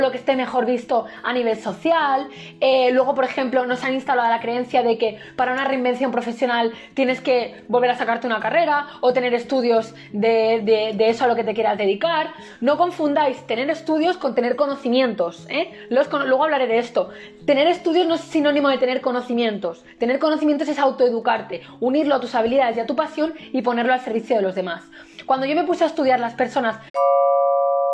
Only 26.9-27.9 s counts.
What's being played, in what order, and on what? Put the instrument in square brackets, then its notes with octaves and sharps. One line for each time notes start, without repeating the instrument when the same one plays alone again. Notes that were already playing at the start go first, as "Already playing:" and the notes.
[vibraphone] C#5 F5 B5 D6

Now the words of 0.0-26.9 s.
lo que esté mejor visto a nivel social. Eh, luego, por ejemplo, nos han instalado la creencia de que para una reinvención profesional tienes que volver a sacarte una carrera o tener estudios de, eso a lo que te quieras dedicar. No confundáis tener estudios con tener conocimientos. ¿eh? luego hablaré de esto. Tener estudios no es sinónimo de tener conocimientos. Tener conocimientos es autoeducarte, unirlo a tus habilidades y a tu pasión y ponerlo al servicio de los demás. Cuando yo me puse a estudiar las personas